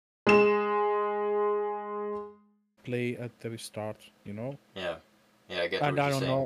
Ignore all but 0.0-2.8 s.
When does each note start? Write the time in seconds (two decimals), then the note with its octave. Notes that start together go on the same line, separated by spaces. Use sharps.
0.27 G#3 E7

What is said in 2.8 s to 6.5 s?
play at the restart. You know? yeah, yeah, I get And what I you're don't saying. know